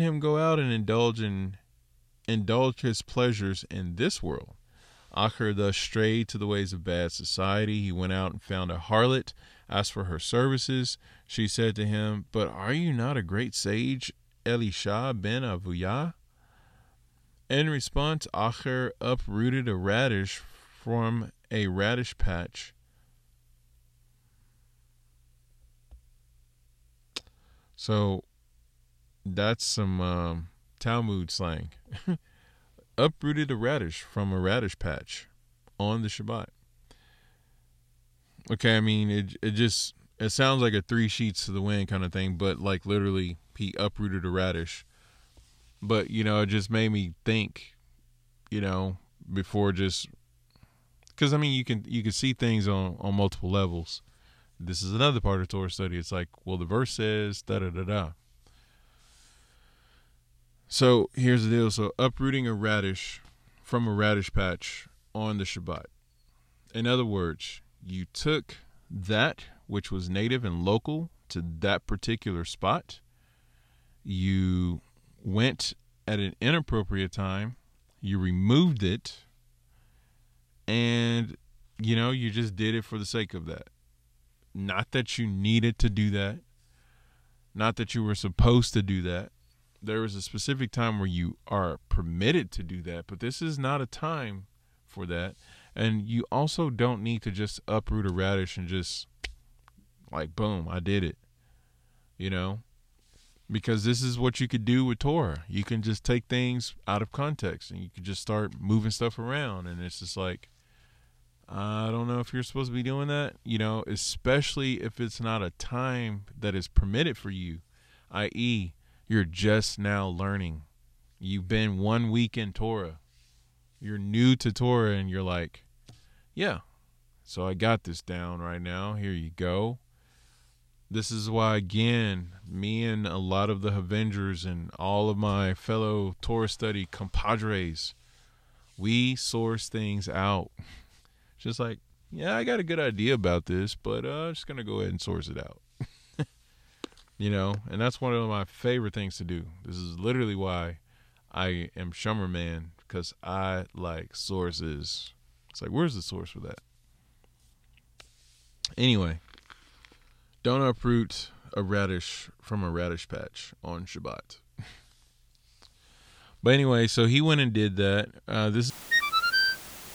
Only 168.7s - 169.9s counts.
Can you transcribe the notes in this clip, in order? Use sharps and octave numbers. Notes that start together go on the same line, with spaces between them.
A#6
D6
E6
F6
G6